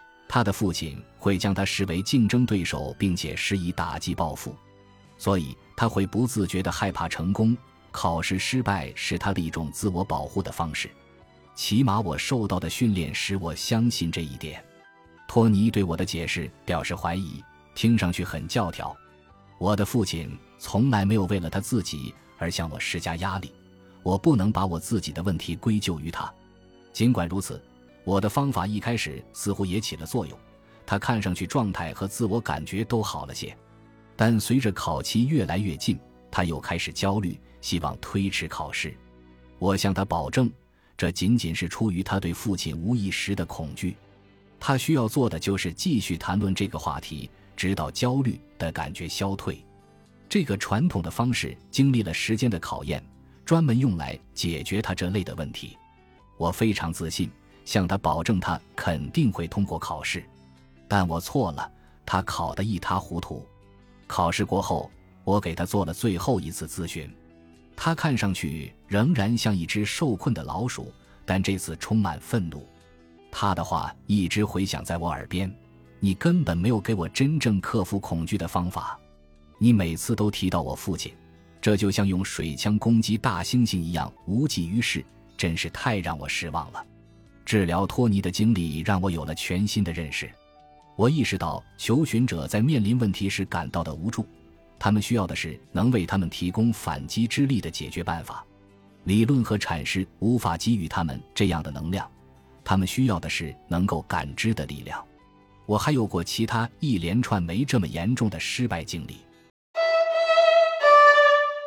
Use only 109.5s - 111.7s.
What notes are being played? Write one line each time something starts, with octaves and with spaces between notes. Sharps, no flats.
E5
E5
D5